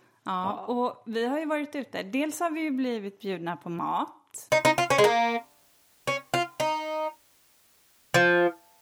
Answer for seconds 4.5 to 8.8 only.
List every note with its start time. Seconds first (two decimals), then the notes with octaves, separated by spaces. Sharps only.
4.52 D#4
4.65 D#4
4.78 F4
4.90 C#4
4.98 G#3
5.04 A#3
6.07 C#4
6.34 F4
6.60 D#4
8.14 F3